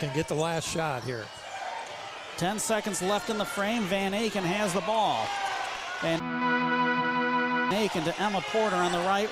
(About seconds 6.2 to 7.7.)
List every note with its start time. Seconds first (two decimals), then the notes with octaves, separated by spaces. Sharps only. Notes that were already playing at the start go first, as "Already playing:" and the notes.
Already playing: E3 B3
6.41 B4
6.72 B4
7.01 E3 B3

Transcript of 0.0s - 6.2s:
can get the last shot here. 10 seconds left in the frame. Van Aken has the ball. Van